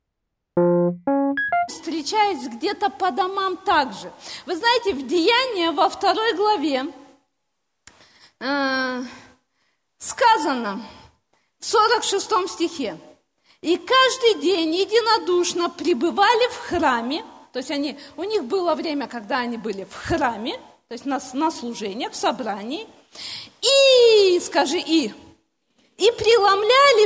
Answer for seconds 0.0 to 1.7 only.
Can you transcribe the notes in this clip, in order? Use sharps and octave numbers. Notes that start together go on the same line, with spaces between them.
F3
C#4
G#6
F5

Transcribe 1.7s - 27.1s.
встречаясь где-то по домам также. Вы знаете, в Деянии во второй главе э, сказано, 46 стихе. И каждый день единодушно пребывали в храме, то есть они, у них было время, когда они были в храме, то есть на, на служениях, в собрании, и, скажи, и, и преломляли